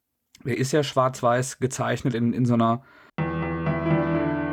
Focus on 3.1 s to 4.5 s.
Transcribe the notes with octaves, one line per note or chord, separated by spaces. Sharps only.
E2
E2
E2 E4
E4
E2 D4
D4
D3 E4